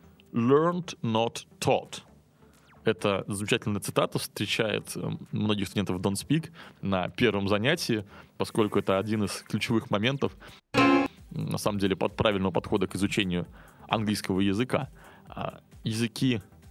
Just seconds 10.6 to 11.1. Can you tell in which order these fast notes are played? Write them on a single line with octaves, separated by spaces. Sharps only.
C#4 C4 F4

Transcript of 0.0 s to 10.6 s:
learned, not taught. Эта замечательная цитата встречает э, многих студентов Don't Speak на первом занятии, поскольку это один из ключевых моментов,